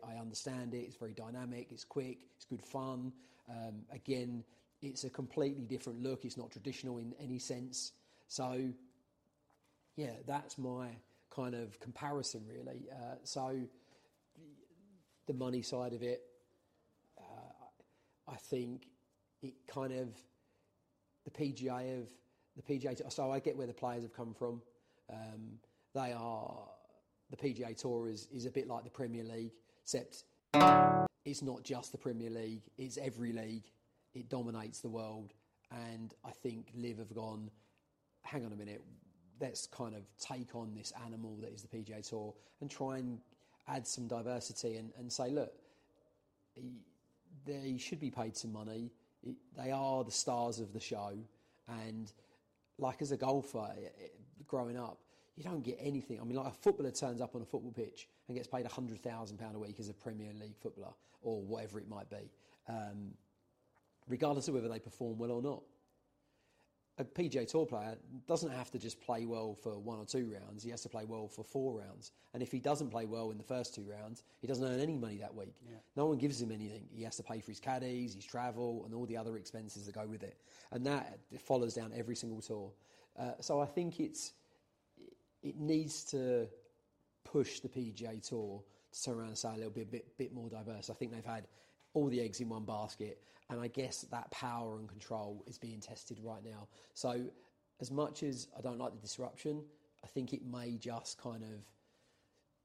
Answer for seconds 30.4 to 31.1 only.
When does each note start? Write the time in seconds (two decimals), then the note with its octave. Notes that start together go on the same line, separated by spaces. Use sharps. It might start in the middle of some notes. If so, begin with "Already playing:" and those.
30.54 D3
30.60 F#3
30.67 A2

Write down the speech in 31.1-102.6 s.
it's not just the Premier League; it's every league. It dominates the world, and I think LIV have gone. Hang on a minute. Let's kind of take on this animal that is the PGA Tour and try and add some diversity and, and say, look, they should be paid some money. They are the stars of the show, and like as a golfer eh, eh, growing up, you don't get anything. I mean, like a footballer turns up on a football pitch and gets paid hundred thousand pound a week as a Premier League footballer or whatever it might be, um, regardless of whether they perform well or not a PGA Tour player doesn't have to just play well for one or two rounds. He has to play well for four rounds. And if he doesn't play well in the first two rounds, he doesn't earn any money that week. Yeah. No one gives him anything. He has to pay for his caddies, his travel, and all the other expenses that go with it. And that follows down every single tour. Uh, so I think it's it needs to push the PGA Tour to turn around and say a little bit, bit, bit more diverse. I think they've had all the eggs in one basket, and I guess that power and control is being tested right now. So, as much as I don't like the disruption, I think it may just kind of